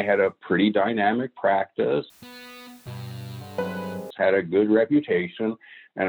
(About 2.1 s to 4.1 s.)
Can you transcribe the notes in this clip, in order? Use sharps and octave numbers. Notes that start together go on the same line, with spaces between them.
B3
G2 B2
D3
C3 D#3 F#3 G#3 B4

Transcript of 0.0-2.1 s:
had a pretty dynamic practice,